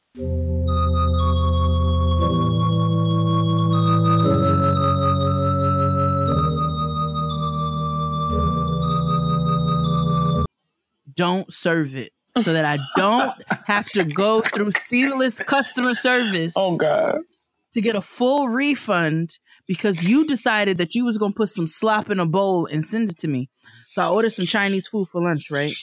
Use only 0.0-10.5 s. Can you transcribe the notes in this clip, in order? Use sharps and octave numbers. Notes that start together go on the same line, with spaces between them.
E2 C3 F3
D#6
C#6
A2 E3 G3 C#6
D#6
F#2 C#3 F#3 E6
D#6
E6
D#2 D#3 G3 D#6
D6
D#2 C#3 E3 G3
D#6
D6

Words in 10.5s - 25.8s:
don't serve it so that I don't have to go through seamless customer service. Oh God. To get a full refund because you decided that you was gonna put some slop in a bowl and send it to me. So I ordered some Chinese food for lunch, right?